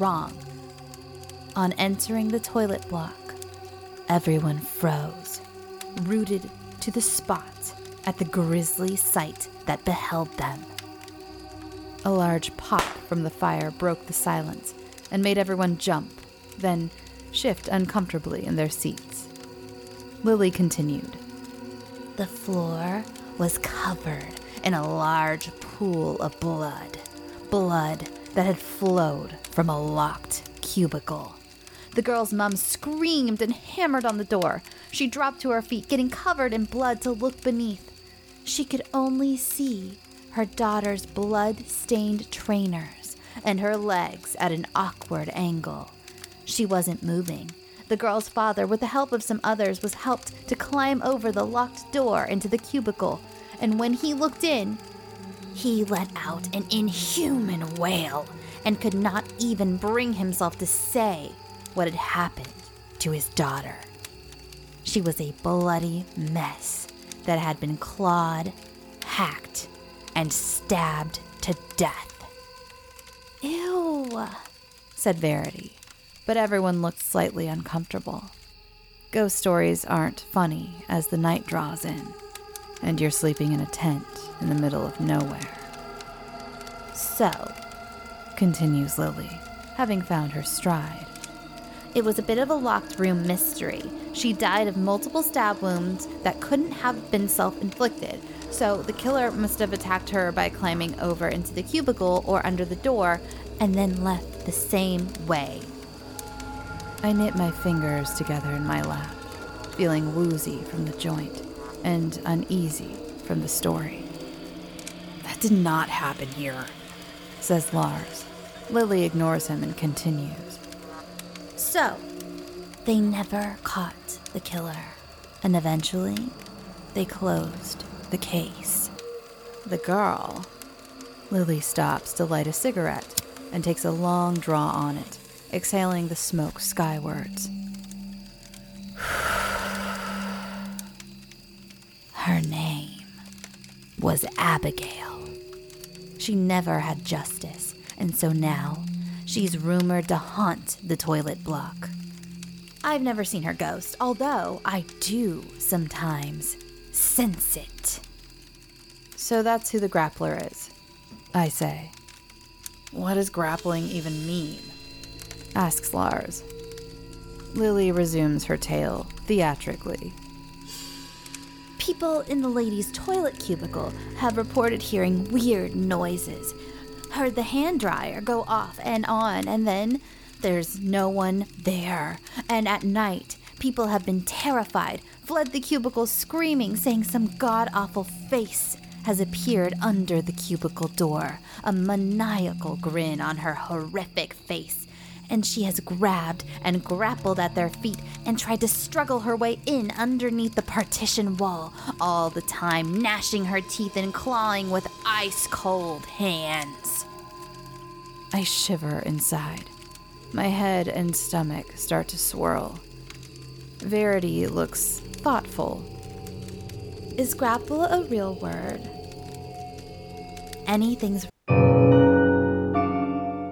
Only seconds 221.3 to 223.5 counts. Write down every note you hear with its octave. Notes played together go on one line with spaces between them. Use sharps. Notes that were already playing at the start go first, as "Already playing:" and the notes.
F#1 B2 D5 D#7
A#5 F#6
D4 F5 D6 C#7 D7 E7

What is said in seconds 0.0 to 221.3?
wrong. On entering the toilet block, everyone froze, rooted to the spot at the grisly sight that beheld them. A large pop from the fire broke the silence and made everyone jump, then shift uncomfortably in their seats. Lily continued. The floor was covered in a large pool of blood. Blood that had flowed from a locked cubicle. The girl's mum screamed and hammered on the door. She dropped to her feet, getting covered in blood to look beneath. She could only see her daughter's blood stained trainers and her legs at an awkward angle. She wasn't moving. The girl's father, with the help of some others, was helped to climb over the locked door into the cubicle, and when he looked in, he let out an inhuman wail and could not even bring himself to say what had happened to his daughter. She was a bloody mess that had been clawed, hacked, and stabbed to death. Ew, said Verity but everyone looked slightly uncomfortable. Ghost stories aren't funny as the night draws in, and you're sleeping in a tent in the middle of nowhere. So, continues Lily, having found her stride. It was a bit of a locked room mystery. She died of multiple stab wounds that couldn't have been self inflicted, so the killer must have attacked her by climbing over into the cubicle or under the door and then left the same way I knit my fingers together in my lap, feeling woozy from the joint and uneasy from the story. That did not happen here, says Lars. Lily ignores him and continues. So, they never caught the killer, and eventually, they closed the case. The girl. Lily stops to light a cigarette and takes a long draw on it exhaling the smoke skywards. Her name was Abigail. She never had justice, and so now she's rumored to haunt the toilet block. I've never seen her ghost, although I do sometimes sense it. So that's who the grappler is, I say. What does grappling even mean? asks Lars. Lily resumes her tale theatrically. People in the ladies' toilet cubicle have reported hearing weird noises. Heard the hand dryer go off and on, and then there's no one there. And at night, people have been terrified, fled the cubicle screaming, saying some god awful face has appeared under the cubicle door, a maniacal grin on her horrific face and she has grabbed and grappled at their feet and tried to struggle her way in underneath the partition wall, all the time gnashing her teeth and clawing with ice cold hands. I shiver inside. My head and stomach start to swirl. Verity looks thoughtful. Is grapple a real word? Anything's